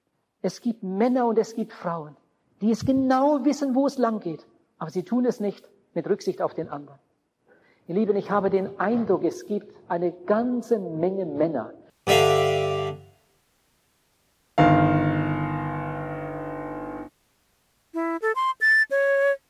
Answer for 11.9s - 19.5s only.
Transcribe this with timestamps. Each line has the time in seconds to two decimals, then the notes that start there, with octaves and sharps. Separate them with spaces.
12.07 G2 D3 E5 F5
14.58 G1 D#3 F5
17.94 E4
18.22 A4
18.35 C6
18.61 A6
18.91 C#5